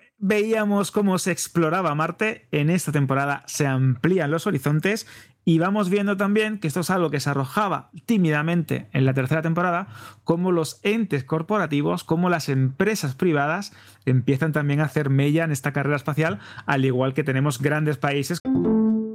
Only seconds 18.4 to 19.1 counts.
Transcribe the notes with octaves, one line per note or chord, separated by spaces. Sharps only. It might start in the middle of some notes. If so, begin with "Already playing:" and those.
C4
F3
A3